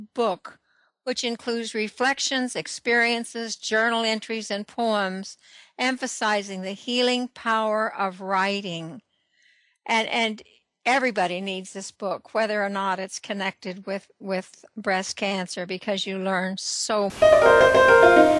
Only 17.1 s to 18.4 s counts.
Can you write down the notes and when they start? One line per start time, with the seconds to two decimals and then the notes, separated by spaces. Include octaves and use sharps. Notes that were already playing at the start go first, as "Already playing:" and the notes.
17.22 D#5
17.32 D5
17.42 A#4
17.46 C5
17.61 C5
17.75 C5
17.88 A#4
18.02 F4
18.16 D#4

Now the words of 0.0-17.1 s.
book which includes reflections, experiences, journal entries, and poems emphasizing the healing power of writing. And, and everybody needs this book, whether or not it's connected with, with breast cancer, because you learn so